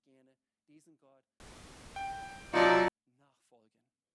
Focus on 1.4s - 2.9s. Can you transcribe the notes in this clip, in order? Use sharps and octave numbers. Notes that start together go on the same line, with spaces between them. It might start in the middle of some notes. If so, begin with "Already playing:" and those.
G5
C3 F#3 D#4 F4 D5 A5 C#7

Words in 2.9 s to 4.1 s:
nachfolgen.